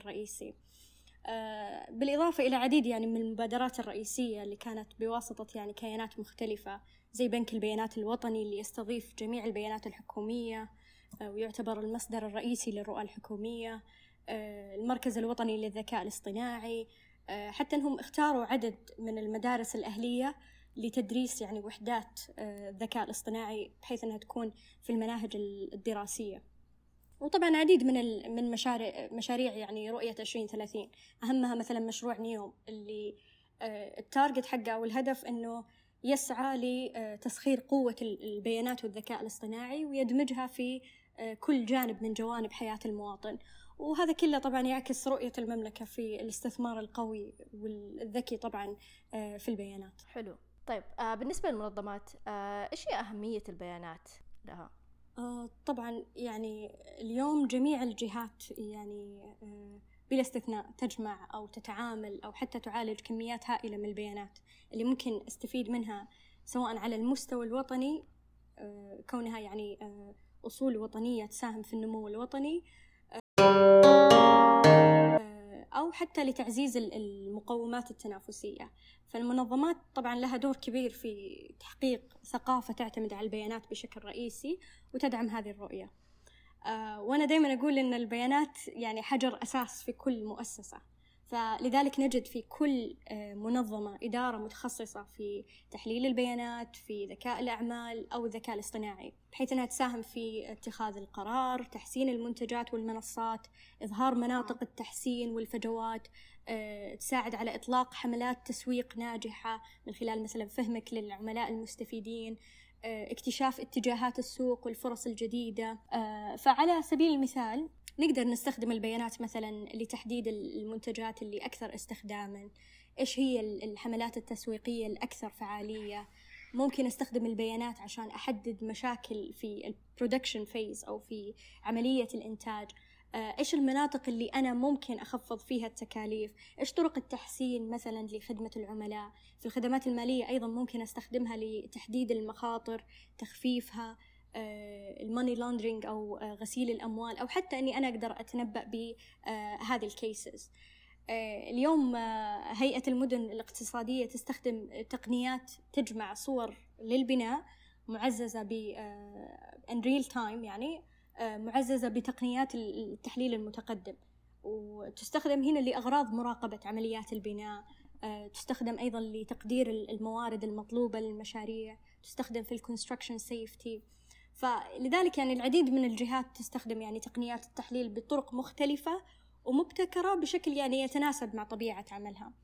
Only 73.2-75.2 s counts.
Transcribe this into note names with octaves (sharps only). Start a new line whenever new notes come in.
G3
C#4
A#3
D#3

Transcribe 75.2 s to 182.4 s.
أو حتى لتعزيز المقومات التنافسية. فالمنظمات طبعا لها دور كبير في تحقيق ثقافة تعتمد على البيانات بشكل رئيسي وتدعم هذه الرؤية. آه، وأنا دائما أقول إن البيانات يعني حجر أساس في كل مؤسسة. فلذلك نجد في كل آه، منظمة إدارة متخصصة في تحليل البيانات في ذكاء الأعمال أو الذكاء الاصطناعي بحيث أنها تساهم في اتخاذ القرار تحسين المنتجات والمنصات إظهار مناطق التحسين والفجوات آه، تساعد على إطلاق حملات تسويق ناجحة من خلال مثلا فهمك للعملاء المستفيدين. اكتشاف اتجاهات السوق والفرص الجديدة. آه، فعلى سبيل المثال نقدر نستخدم البيانات مثلا لتحديد المنتجات اللي أكثر استخداما. إيش هي الحملات التسويقية الأكثر فعالية؟ ممكن أستخدم البيانات عشان أحدد مشاكل في ال production phase أو في عملية الإنتاج. آه، إيش المناطق اللي أنا ممكن أخفض فيها التكاليف؟ إيش طرق التحسين مثلا لخدمة العملاء؟ في الخدمات المالية أيضا ممكن أستخدمها لتحديد المخاطر تخفيفها ال money laundering أو آه، غسيل الأموال أو حتى إني أنا أقدر أتنبأ بهذه ال cases. آه، اليوم هيئة المدن الاقتصادية تستخدم تقنيات تجمع صور للبناء معززة ب in real time يعني آه، معززة بتقنيات التحليل المتقدم. وتستخدم هنا لأغراض مراقبة عمليات البناء. آه، تستخدم أيضا لتقدير الموارد المطلوبة للمشاريع. تستخدم في ال construction safety فلذلك يعني العديد من الجهات تستخدم يعني تقنيات التحليل بطرق مختلفة ومبتكرة بشكل يعني يتناسب مع طبيعة عملها.